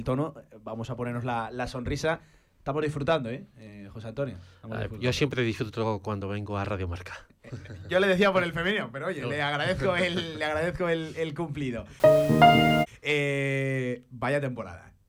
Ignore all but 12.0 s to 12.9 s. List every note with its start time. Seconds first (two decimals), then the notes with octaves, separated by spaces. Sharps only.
12.04 D3 D#5
12.29 D#2
12.42 F5
12.54 D#2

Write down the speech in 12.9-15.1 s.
Eh, vaya temporada.